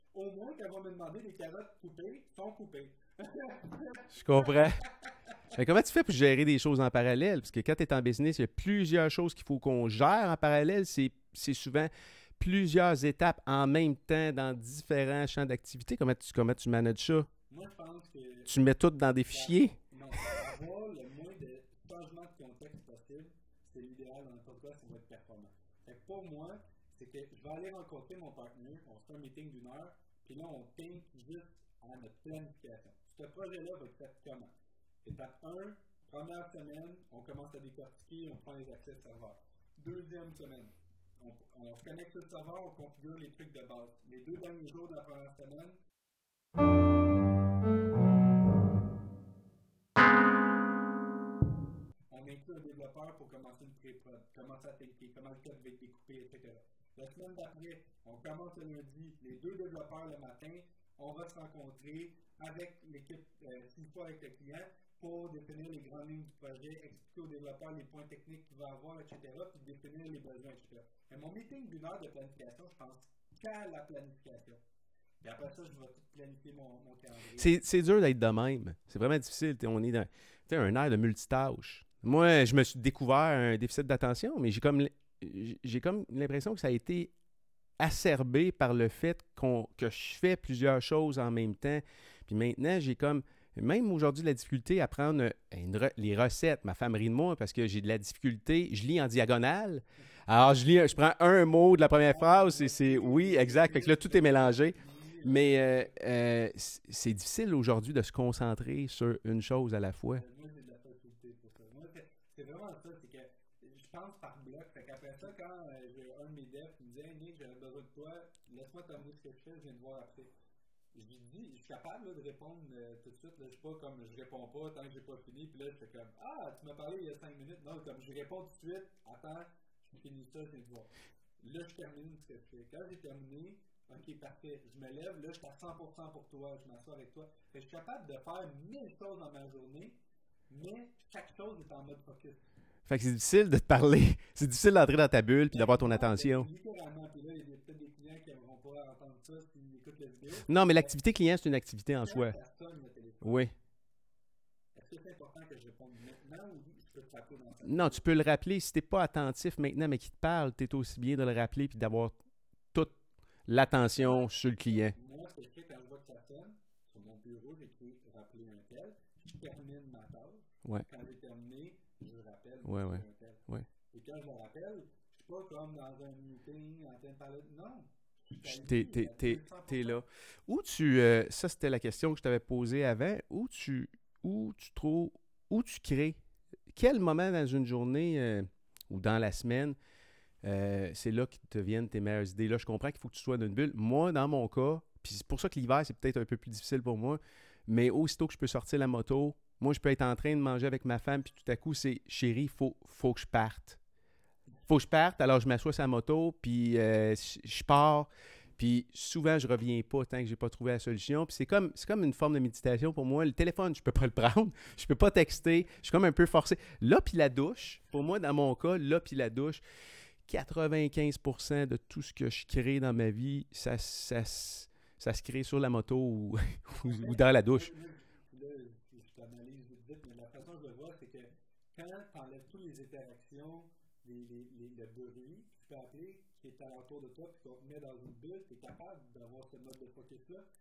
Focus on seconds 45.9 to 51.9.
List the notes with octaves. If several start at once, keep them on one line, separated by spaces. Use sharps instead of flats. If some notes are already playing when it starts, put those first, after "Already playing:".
F2 D4
G2
A3
B2 F#3
G#1 G2
C#3 G#3 B3 C4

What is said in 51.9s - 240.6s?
on inclut un développeur pour commencer une pré-prod, à tester comment le code va être découpé, etc. La semaine d'après, on commence le lundi, les deux développeurs le matin, on va se rencontrer avec l'équipe, euh, six fois avec le client, pour définir les grandes lignes du projet, expliquer aux développeurs les points techniques qu'il va avoir, etc., puis définir les besoins, etc. Mais mon meeting d'une heure de planification, je pense qu'à la planification. Et après ça, je vais planifier mon, mon. C'est dur d'être de même. C'est vraiment difficile. on est dans un air de multitâche. Moi, je me suis découvert un déficit d'attention, mais j'ai comme j'ai comme l'impression que ça a été acerbé par le fait que je fais plusieurs choses en même temps. Puis maintenant, j'ai comme même aujourd'hui, la difficulté à prendre les recettes. Ma femme rit de moi parce que j'ai de la difficulté. Je lis en diagonale. Alors, je lis, je prends un mot de la première phrase et c'est oui, exact. Fait que là, tout est mélangé. Mais euh, euh, c'est difficile aujourd'hui de se concentrer sur une chose à la fois. Moi, j'ai de la facilité pour ça. C'est vraiment ça. C'est que je pense par bloc. Fait qu'après ça, quand j'ai un de mes devs qui me dit Hey Nick, j'avais besoin de toi, laisse-moi terminer ce que je fais, je viens de voir après je dis, je suis capable de répondre euh, tout de suite. Là, je suis pas comme je réponds pas tant que j'ai pas fini. Puis là, je fais comme Ah, tu m'as parlé il y a 5 minutes. Non, comme je réponds tout de suite. Attends, je finis ça, je vais te voir. Là, je termine ce que je fais. Quand j'ai terminé, ok, parfait. Je me lève. Là, je suis à 100% pour toi. Je m'assois avec toi. je suis capable de faire mille choses dans ma journée, mais chaque chose est en mode focus. Fait que c'est difficile de te parler. C'est difficile d'entrer dans ta bulle puis d'avoir ton attention. Littéralement. Puis là, il y a peut-être des clients qui n'aimeront pas entendre ça s'ils écoutent la vidéo. Non, mais l'activité client, c'est une activité en soi. Oui. Est-ce que c'est important que je réponde maintenant ou je peux te rappeler dans? Non, tu peux le rappeler. Si tu n'es pas attentif maintenant, mais qui te parle, tu es aussi bien de le rappeler puis d'avoir l'attention sur le client. Moi, ce que je fais quand je vois que ça sonne, sur mon bureau, j'écris rappeler un tel. Je termine ma tâche. Ouais. Quand j'ai terminé, je le rappelle. Ouais, ouais. ouais. Et quand je le rappelle, je suis pas comme dans un meeting en train de parler. Non. T'es là. Où tu. Euh, ça, c'était la question que je t'avais posée avant. Où tu, où tu trouves. Où tu crées? Quel moment dans une journée euh, ou dans la semaine euh, c'est là que te viennent tes meilleures idées. Là, je comprends qu'il faut que tu sois dans une bulle. Moi, dans mon cas, puis c'est pour ça que l'hiver, c'est peut-être un peu plus difficile pour moi, mais aussitôt que je peux sortir la moto, moi, je peux être en train de manger avec ma femme, puis tout à coup, c'est chérie, faut, faut que je parte. faut que je parte, alors je m'assois sur la moto, puis euh, je pars. Puis souvent, je reviens pas tant que j'ai pas trouvé la solution. Puis c'est comme, c'est comme une forme de méditation pour moi. Le téléphone, je peux pas le prendre. Je peux pas texter. Je suis comme un peu forcé. Là, puis la douche, pour moi, dans mon cas, là, puis la douche, 95% de tout ce que je crée dans ma vie, ça, ça, ça se crée sur la moto ou, ou dans la douche analyse vite, mais la façon dont je le vois, c'est que quand tu enlèves toutes les interactions, les, les, les, le bruit, tu peux appeler qui est alentour de toi, puis qu'on te met dans une bulle, tu es capable d'avoir ce mode de focus-là,